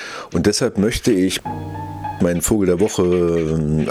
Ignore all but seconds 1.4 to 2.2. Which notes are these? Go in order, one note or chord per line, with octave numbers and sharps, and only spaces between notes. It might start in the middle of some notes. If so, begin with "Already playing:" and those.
G1 G2 D#3 G#5
A5
G#5